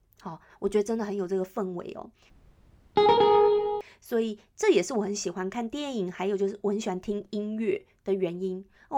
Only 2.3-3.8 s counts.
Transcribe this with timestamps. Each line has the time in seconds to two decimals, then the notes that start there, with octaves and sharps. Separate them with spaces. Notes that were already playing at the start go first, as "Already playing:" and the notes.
2.97 G#4
3.09 A#4
3.20 G#4